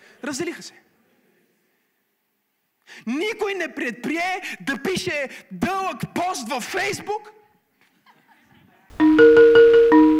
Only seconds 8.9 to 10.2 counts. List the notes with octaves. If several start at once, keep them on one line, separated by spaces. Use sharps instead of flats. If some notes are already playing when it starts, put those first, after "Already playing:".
D#4
A#4
A#4
A#4
A#4
D#4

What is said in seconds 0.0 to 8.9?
разделиха се. Никой не предприе да пише дълъг пост във Фейсбук.